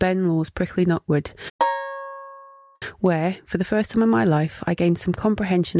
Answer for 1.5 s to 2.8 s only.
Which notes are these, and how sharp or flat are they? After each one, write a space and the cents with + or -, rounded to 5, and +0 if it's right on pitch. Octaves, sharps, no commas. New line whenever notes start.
C#5 -20 A#5 +0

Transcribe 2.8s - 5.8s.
where, for the first time in my life, I gained some comprehension